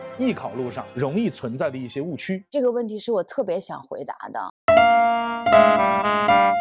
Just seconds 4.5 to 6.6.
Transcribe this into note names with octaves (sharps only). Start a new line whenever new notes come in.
E5
A#3 F5
F5
G#3 E5
G3
G#3
G3 F5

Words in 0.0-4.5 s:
艺考路上容易存在的一些误区？这个问题是我特别想回答的。